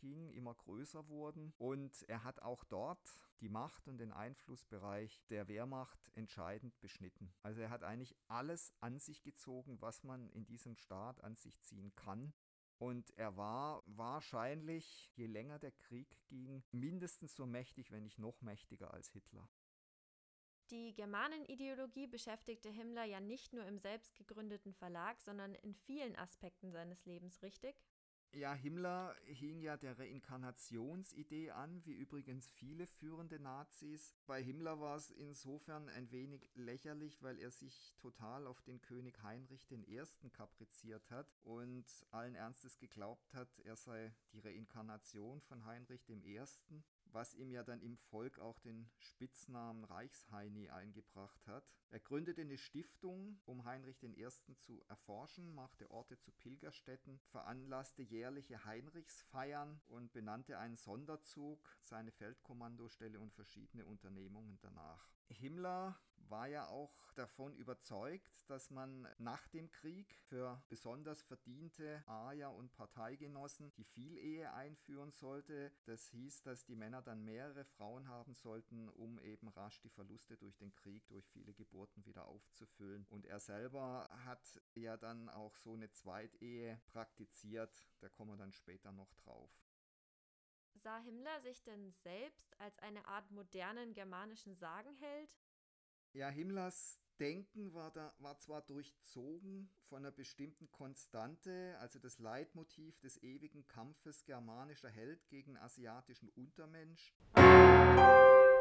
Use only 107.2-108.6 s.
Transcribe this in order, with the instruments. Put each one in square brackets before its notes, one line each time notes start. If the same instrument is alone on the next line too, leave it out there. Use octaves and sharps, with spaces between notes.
[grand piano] E1 F#3 B3 [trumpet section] A3 C#4 F4
[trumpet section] G4 C5 [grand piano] G5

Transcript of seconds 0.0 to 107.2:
ging, immer größer wurden. Und er hat auch dort die Macht und den Einflussbereich der Wehrmacht entscheidend beschnitten. Also er hat eigentlich alles an sich gezogen, was man in diesem Staat an sich ziehen kann. Und er war wahrscheinlich, je länger der Krieg ging, mindestens so mächtig, wenn nicht noch mächtiger als Hitler. Die Germanenideologie beschäftigte Himmler ja nicht nur im selbst gegründeten Verlag, sondern in vielen Aspekten seines Lebens, richtig? Ja, Himmler hing ja der Reinkarnationsidee an, wie übrigens viele führende Nazis. Bei Himmler war es insofern ein wenig lächerlich, weil er sich total auf den König Heinrich I. kapriziert hat und allen Ernstes geglaubt hat, er sei die Reinkarnation von Heinrich I was ihm ja dann im Volk auch den Spitznamen Reichsheini eingebracht hat. Er gründete eine Stiftung, um Heinrich I. zu erforschen, machte Orte zu Pilgerstätten, veranlasste jährliche Heinrichsfeiern und benannte einen Sonderzug, seine Feldkommandostelle und verschiedene Unternehmungen danach. Himmler war ja auch davon überzeugt, dass man nach dem Krieg für besonders verdiente Aja und Parteigenossen die Vielehe einführen sollte. Das hieß, dass die Männer dann mehrere Frauen haben sollten, um eben rasch die Verluste durch den Krieg, durch viele Geburten wieder aufzufüllen. Und er selber hat ja dann auch so eine Zweitehe praktiziert. Da kommen wir dann später noch drauf. Sah Himmler sich denn selbst als eine Art modernen germanischen Sagenheld? Ja, Himmlers Denken war, da, war zwar durchzogen von einer bestimmten Konstante, also das Leitmotiv des ewigen Kampfes germanischer Held gegen asiatischen Untermensch,